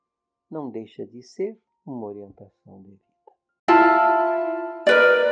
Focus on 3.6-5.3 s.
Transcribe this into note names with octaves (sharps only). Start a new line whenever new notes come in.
E4 F4 A5
A#4 B4 D5